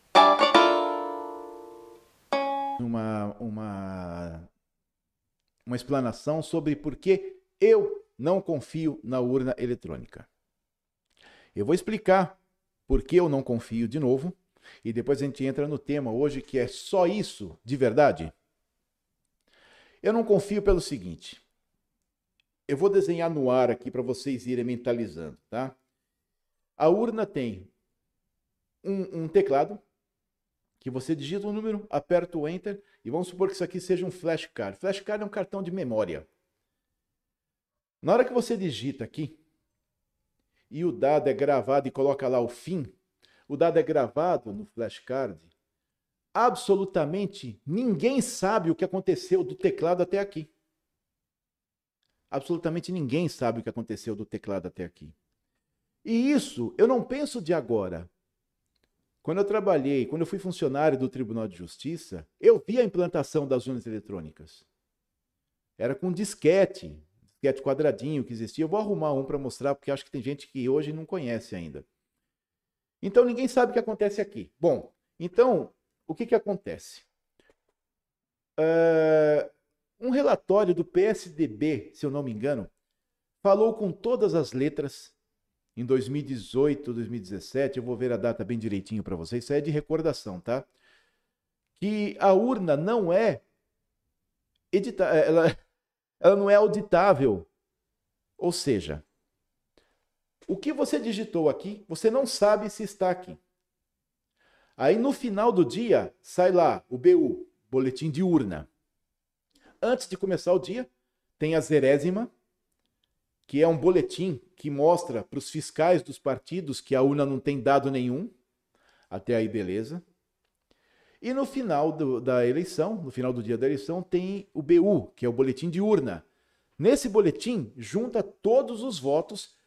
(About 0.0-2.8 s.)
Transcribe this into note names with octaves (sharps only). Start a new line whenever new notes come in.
G3 D4 D5 E5 G#5
D4 C#5 D5
D4 E4 F4 A4 A#4
C#4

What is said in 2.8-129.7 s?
uma, uma, uma explanação sobre por que eu não confio na urna eletrônica. Eu vou explicar por que eu não confio de novo e depois a gente entra no tema hoje que é só isso de verdade. Eu não confio pelo seguinte: eu vou desenhar no ar aqui para vocês irem mentalizando, tá? A urna tem um, um, teclado que você digita um número, aperta o Enter e vamos supor que isso aqui seja um flashcard. Flashcard é um cartão de memória. Na hora que você digita aqui e o dado é gravado e coloca lá o fim, o dado é gravado no flashcard, absolutamente ninguém sabe o que aconteceu do teclado até aqui. Absolutamente ninguém sabe o que aconteceu do teclado até aqui. E isso eu não penso de agora. Quando eu trabalhei, quando eu fui funcionário do Tribunal de Justiça, eu vi a implantação das urnas eletrônicas. Era com disquete, disquete quadradinho que existia. Eu vou arrumar um para mostrar, porque acho que tem gente que hoje não conhece ainda. Então ninguém sabe o que acontece aqui. Bom, então, o que, que acontece? Uh, um relatório do PSDB, se eu não me engano, falou com todas as letras em 2018, 2017, eu vou ver a data bem direitinho para vocês, isso é de recordação, tá? Que a urna não é edita ela, ela não é auditável. Ou seja, o que você digitou aqui, você não sabe se está aqui. Aí no final do dia, sai lá o BU, boletim de urna antes de começar o dia, tem a zerésima, que é um boletim que mostra para os fiscais dos partidos que a urna não tem dado nenhum. Até aí, beleza. E no final do, da eleição, no final do dia da eleição, tem o BU, que é o boletim de urna. Nesse boletim, junta todos os votos